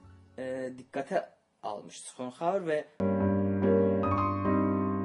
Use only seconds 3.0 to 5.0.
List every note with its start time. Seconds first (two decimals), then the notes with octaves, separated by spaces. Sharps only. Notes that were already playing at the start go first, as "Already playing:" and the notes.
Already playing: G2 G3 A#3 C#4
3.20 G2
3.62 G3 A#3 C#4
4.03 G2 D#6
4.11 C#6
4.17 C6 D#6
4.45 G3 C4 D#4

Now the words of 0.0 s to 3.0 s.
e, dikkate almış Schoenhauer ve